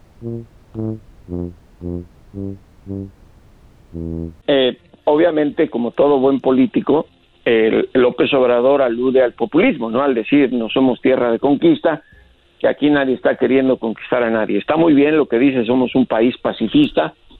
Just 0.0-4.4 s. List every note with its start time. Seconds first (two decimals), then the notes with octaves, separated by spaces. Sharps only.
0.22 A#2
0.75 A2
1.29 F2
1.81 F2
2.34 G2
2.87 G2
3.93 E2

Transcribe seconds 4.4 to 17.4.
Eh, obviamente, como todo buen político, el López Obrador alude al populismo, ¿no? Al decir no somos tierra de conquista, que aquí nadie está queriendo conquistar a nadie. Está muy bien lo que dice, somos un país pacifista,